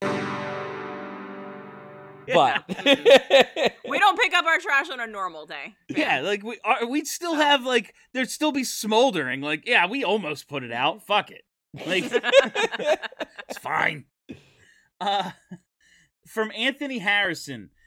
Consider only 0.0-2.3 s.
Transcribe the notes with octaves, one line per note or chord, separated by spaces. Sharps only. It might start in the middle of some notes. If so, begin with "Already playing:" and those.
G#2 B2 D3 G3